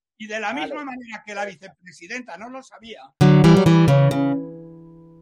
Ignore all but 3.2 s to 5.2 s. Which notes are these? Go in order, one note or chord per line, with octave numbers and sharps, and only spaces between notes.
D3 F#3
E3 G3
F#3
E3 G3
C#3 E3
C#3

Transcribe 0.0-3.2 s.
Y de la Vale. misma manera que la vicepresidenta no lo sabía,